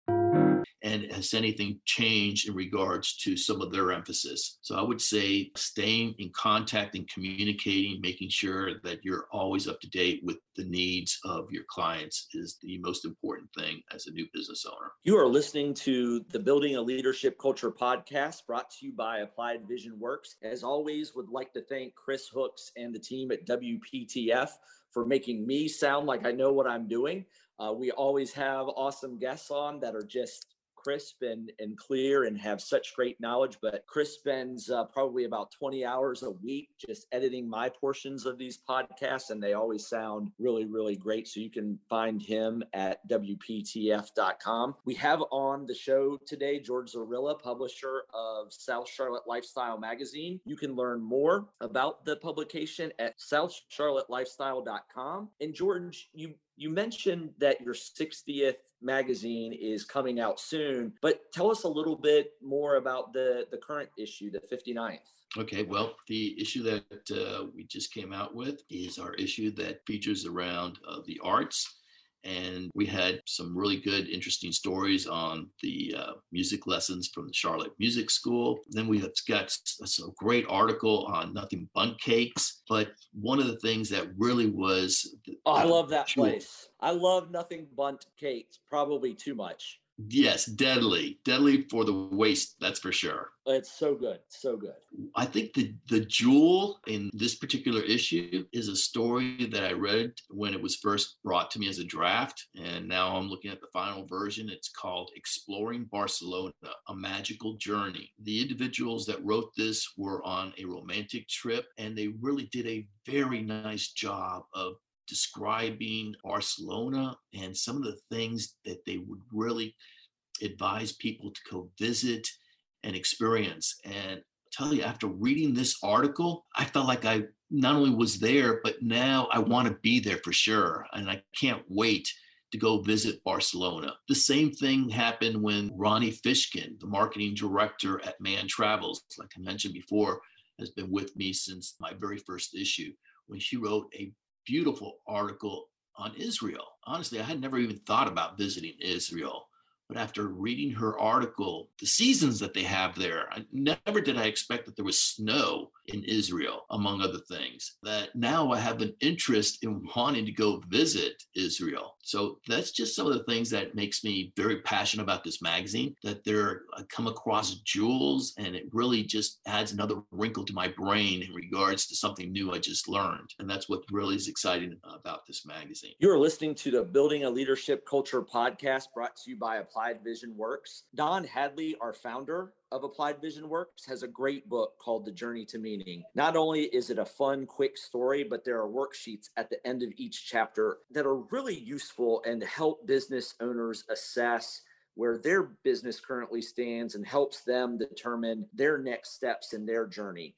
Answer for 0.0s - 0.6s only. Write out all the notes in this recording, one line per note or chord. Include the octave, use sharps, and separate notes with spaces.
G#2 F4 F5
D#3 G3 C4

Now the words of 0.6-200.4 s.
and has anything changed in regards to some of their emphasis? So i would say staying in contact and communicating making sure that you're always up to date with the needs of your clients is the most important thing as a new business owner. You are listening to the building a leadership culture podcast brought to you by applied vision works. As always would like to thank chris hooks and the team at WPTF for making me sound like I know what I'm doing. Uh, we always have awesome guests on that are just crisp and, and clear and have such great knowledge. But Chris spends uh, probably about 20 hours a week just editing my portions of these podcasts, and they always sound really, really great. So you can find him at WPTF.com. We have on the show today George Zarilla, publisher of South Charlotte Lifestyle Magazine. You can learn more about the publication at southcharlottelifestyle.com. And George, you you mentioned that your 60th magazine is coming out soon, but tell us a little bit more about the, the current issue, the 59th. Okay, well, the issue that uh, we just came out with is our issue that features around uh, the arts and we had some really good, interesting stories on the uh, music lessons from the Charlotte Music School. Then we have got a, great article on nothing bundt cakes. But one of the things that really was. Oh, I love that place. I love nothing bundt cakes, probably too much. Yes, deadly, deadly for the waist. That's for sure. It's so good, so good. I think the the jewel in this particular issue is a story that I read when it was first brought to me as a draft, and now I'm looking at the final version. It's called "Exploring Barcelona: A Magical Journey." The individuals that wrote this were on a romantic trip, and they really did a very nice job of describing Barcelona and some of the things that they would really advise people to go visit and experience. And I'll tell you, after reading this article, I felt like I not only was there, but now I want to be there for sure. And I can't wait to go visit Barcelona. The same thing happened when Ronnie Fishkin, the marketing director at Mann Travels, like I mentioned before, has been with me since my very first issue when she wrote a beautiful article on Israel. Honestly, I had never even thought about visiting Israel. But after reading her article, the seasons that they have there, I never did I expect that there was snow in Israel, among other things. That now I have an interest in wanting to go visit Israel. So that's just some of the things that makes me very passionate about this magazine. That there I come across jewels, and it really just adds another wrinkle to my brain in regards to something new I just learned. And that's what really is exciting about this magazine. You are listening to the Building a Leadership Culture podcast brought to you by Applied Vision Works. Don Hadley, our founder, of Applied Vision Works has a great book called The Journey to Meaning. Not only is it a fun, quick story, but there are worksheets at the end of each chapter that are really useful and help business owners assess where their business currently stands and helps them determine their next steps in their journey.